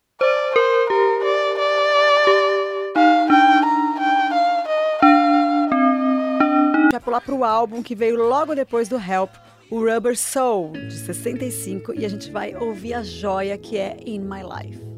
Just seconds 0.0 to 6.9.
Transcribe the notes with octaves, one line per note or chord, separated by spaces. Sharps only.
C5 D5
A#4 C5
G4 A#4
D5
D5
G4
D#4 F5
D4 G5
A#5
G5
F5
D#5
D4 F5
C4 D#5
D4
D#4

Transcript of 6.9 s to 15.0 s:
vai pular para o álbum que veio logo depois do Help, o Rubber Soul, de 65, e a gente vai ouvir a joia que é In My Life.